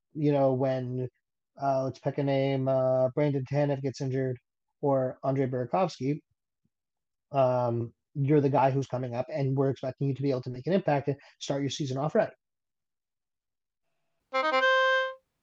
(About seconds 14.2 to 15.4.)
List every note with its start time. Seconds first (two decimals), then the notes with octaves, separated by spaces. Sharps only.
14.34 C4
14.43 D#4
14.52 C4
14.61 C5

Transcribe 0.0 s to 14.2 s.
you know, when uh, let's pick a name. Uh, Brandon Tanev gets injured, or Andre Burakovsky. Um, you're the guy who's coming up, and we're expecting you to be able to make an impact and start your season off right.